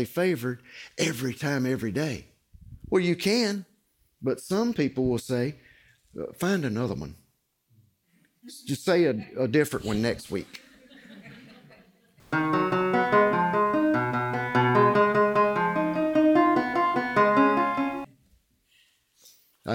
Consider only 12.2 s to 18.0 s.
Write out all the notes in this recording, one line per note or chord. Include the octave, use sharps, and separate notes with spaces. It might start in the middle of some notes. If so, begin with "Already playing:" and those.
D#3
F#3
F#3
B3
G#3
F3
G#3
D#4
B2
B2
B3
B2
G#3
G#3
G#3
G#3
F3
D#4
D#4
D#4
F4
B3
F4
B3
G#3
C#4
F4
C#4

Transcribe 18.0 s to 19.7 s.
I